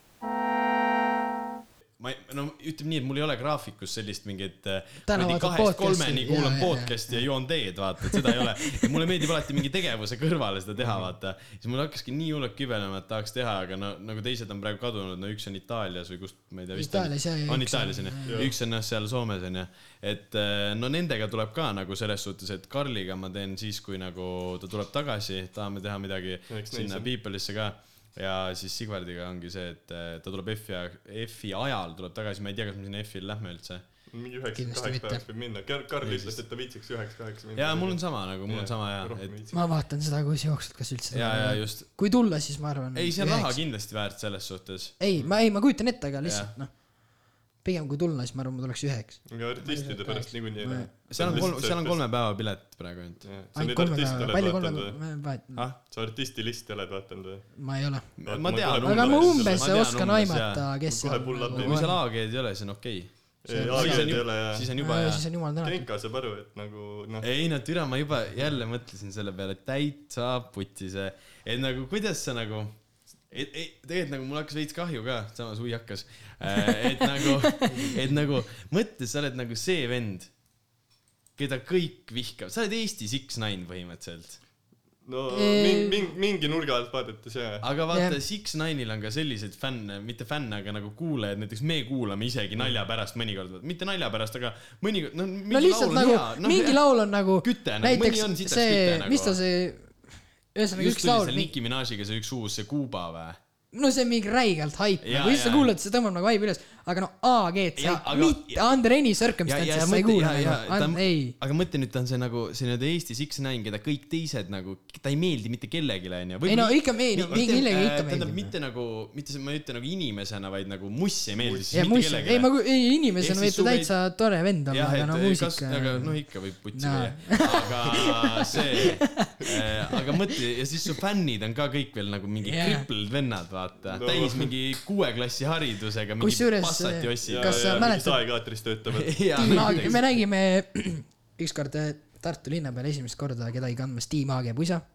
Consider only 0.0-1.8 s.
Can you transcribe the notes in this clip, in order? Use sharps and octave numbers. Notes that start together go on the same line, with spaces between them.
A3 B3 F5 G5 A#5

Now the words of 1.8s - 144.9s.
ma ei, no ütleme nii, et mul ei ole graafikus sellist mingit. Vaatad kahest kolmeni kuulan podcast'i ja joon teed, vaata, et seda ei ole. mulle meeldib alati mingi tegevuse kõrvale seda teha, vaata. siis mul hakkaski nii hullult kübelema, et tahaks teha, aga no nagu teised on praegu kadunud, no üks on Itaalias või kust, ma ei tea, Itaalias, jah, ja on üks on- Itaalias onju, üks on jah seal Soomes onju. et eh, no nendega tuleb ka nagu selles suhtes, et Karliga ma teen siis, kui nagu ta tuleb tagasi, tahame teha midagi Eks sinna People'isse ka. Ja siis Sigvardiga ongi see, et eh, ta tuleb F-i, F-i ajal tuleb tagasi, ma ei tea, kas me sinna F-il lähme üldse. mingi üheksa, Kindlasti kaheks mitte. päevaks võib minna. Karl ütles, et ta viitsiks üheks-kaheks minna. ja mul on sama nagu, mul on sama ja, et ma vaatan seda, kui sa jooksed, kas üldse. ja, ja just. kui tulla, siis ma arvan. ei, see on raha kindlasti väärt selles suhtes. ei, ma ei, ma kujutan ette, aga lihtsalt noh, pigem kui tulla, siis ma arvan, ma tuleks üheks. aga artistide pärast niikuinii ei lähe. seal on kolm, seal on kolme päeva pilet praegu ainult. ainult kolme päeva, palju kolme päeva, ah, sa artisti oled vaadanud või? ma ei ole. ma tean. aga ma umbes- oskan aimata kes seal kui on. seal AG-d ei ole, siis on okei okay.. ei, siis on juba Aa, hea siis on jumal tänatud. Genka saab aru, et nagu noh, ei no türa, ma juba jälle mõtlesin selle peale, täitsa putti see, et nagu kuidas sa nagu, et, et tegelikult nagu mul hakkas veits kahju ka, samas hui hakkas. et nagu, et nagu mõtle, sa oled nagu see vend, keda kõik vihkavad, sa oled Eesti Six-Nine põhimõtteliselt. no mingi, mingi, mingi nurga alt vaadates jaa. aga vaata Jah. Six-Nine'il on ka selliseid fänne, mitte fänne, aga nagu kuulajaid, näiteks me kuulame isegi nalja pärast mõnikord, mitte nalja pärast, aga mõnikord, no mingi no laul on nagu hea,, no mingi laul on nagu Küte nagu, mõni on sitaks see küte, nagu. mis ta see, ühesõnaga üks laul Nicki Minaj'iga see üks uus, see Kuuba või? No see on mingi räigelt haip, nagu lihtsalt kuulad, see tõmbab nagu haibi üles, aga no AG-d sa ei, mitte under any circumstances sa ei kuula nagu, ei. aga mõtle nüüd, ta on see nagu see nii-öelda Eesti Six-Nine, keda kõik teised nagu, ta ei meeldi mitte kellelegi, onju. Ei no ikka meeldib, mingi millegi ikka tähendab, meeldib. mitte nagu, mitte, ma ei ütle nagu inimesena, vaid nagu muss ei meeldi siis mitte kellelegi. ei ma, ei inimesena võib ta täitsa tore vend olla, aga no muusika. aga noh, ikka võib putsi viia, aga see, aga mõtle ja siis su fännid on ka kõik veel nagu mingi crippled vennad, vaata No. täis mingi kuue klassi haridusega, mingi Kusjuures, eh. Kas sa mäletad- saekaatris töötavad. Tiim Aage, me nägime ükskord äh, Tartu linna peal esimest korda kedagi kandmas Tiim Aage pusa.